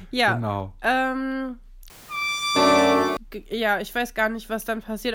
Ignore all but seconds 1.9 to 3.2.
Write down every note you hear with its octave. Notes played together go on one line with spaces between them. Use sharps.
D6
F#2 A3 D4